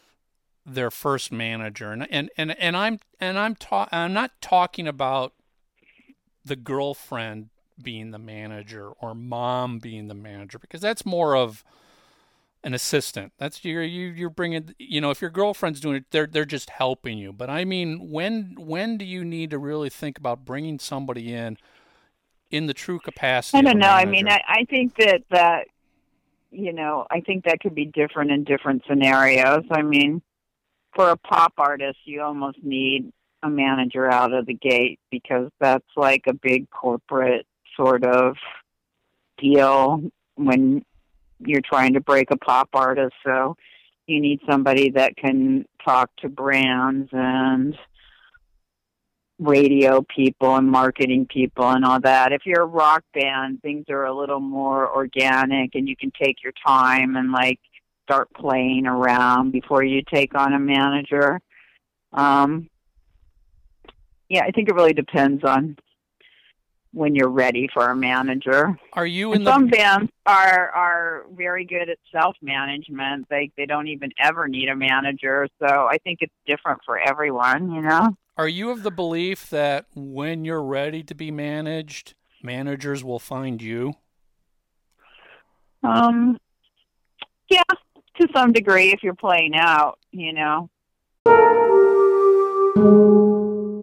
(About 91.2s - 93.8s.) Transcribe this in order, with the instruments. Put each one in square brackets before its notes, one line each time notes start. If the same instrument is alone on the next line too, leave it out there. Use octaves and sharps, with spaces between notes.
[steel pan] A4 A#4
[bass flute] G4
[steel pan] G#3